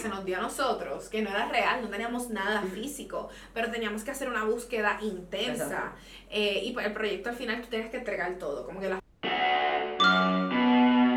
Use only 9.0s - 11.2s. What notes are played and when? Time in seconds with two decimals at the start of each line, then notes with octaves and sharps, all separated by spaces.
9.24 A3 F#4
10.00 F#2 D6 F6
10.52 B2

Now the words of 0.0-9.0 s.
se nos dio a nosotros, que no era real, no teníamos nada físico, pero teníamos que hacer una búsqueda intensa. Eh, y para el proyecto al final tú tienes que entregar todo, como que la